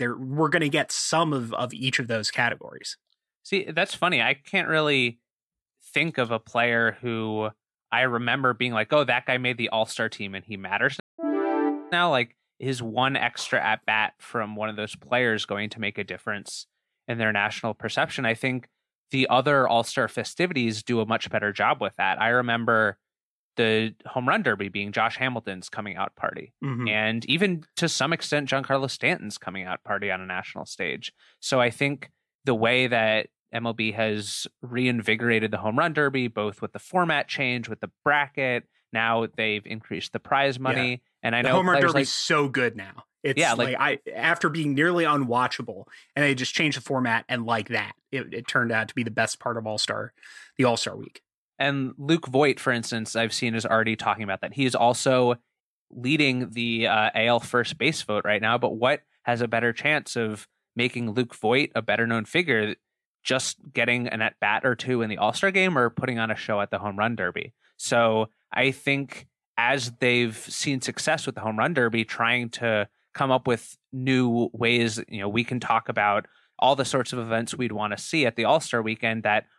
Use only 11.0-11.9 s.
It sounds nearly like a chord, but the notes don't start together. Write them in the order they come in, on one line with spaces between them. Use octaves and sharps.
E4 D4 A4 G4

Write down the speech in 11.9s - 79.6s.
now." Like, is one extra at bat from one of those players going to make a difference in their national perception? I think the other All Star festivities do a much better job with that. I remember the home run derby being Josh Hamilton's coming out party, mm-hmm. and even to some extent, Giancarlo Stanton's coming out party on a national stage. So I think the way that MLB has reinvigorated the home run derby, both with the format change, with the bracket. Now they've increased the prize money, yeah. and I the know home run derby like, is so good now. It's yeah, like, like, I after being nearly unwatchable, and they just changed the format, and like that, it, it turned out to be the best part of All Star, the All Star Week. And Luke Voit, for instance, I've seen is already talking about that. He is also leading the uh, AL first base vote right now. But what has a better chance of making Luke Voit a better known figure just getting an at bat or two in the All Star game or putting on a show at the Home Run Derby. So I think as they've seen success with the Home Run Derby, trying to come up with new ways, you know, we can talk about all the sorts of events we'd want to see at the All Star weekend that